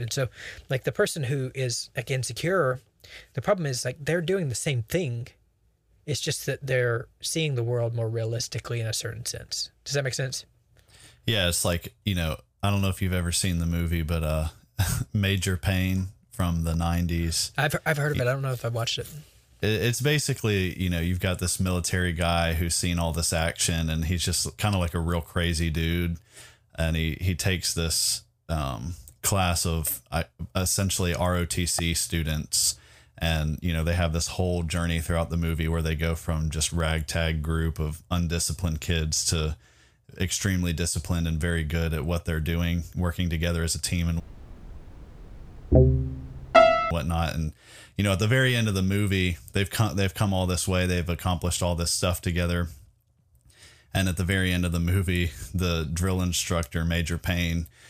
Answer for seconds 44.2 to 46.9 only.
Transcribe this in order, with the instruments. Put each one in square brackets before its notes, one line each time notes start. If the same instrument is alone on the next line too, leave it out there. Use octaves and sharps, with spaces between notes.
[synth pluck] D2 C3
[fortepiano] E5 F5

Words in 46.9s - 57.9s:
whatnot. And you know, at the very end of the movie, they've come they've come all this way, they've accomplished all this stuff together. And at the very end of the movie, the drill instructor, Major Payne,